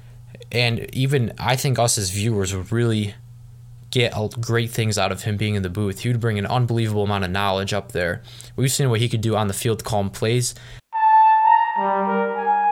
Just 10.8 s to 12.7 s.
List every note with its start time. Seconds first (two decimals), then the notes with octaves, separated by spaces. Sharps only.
10.94 A5
11.44 A#5
11.78 G3
12.08 A#4
12.36 G#5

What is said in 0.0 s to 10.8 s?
And even I think us as viewers would really get great things out of him being in the booth. He would bring an unbelievable amount of knowledge up there. We've seen what he could do on the field, calling plays.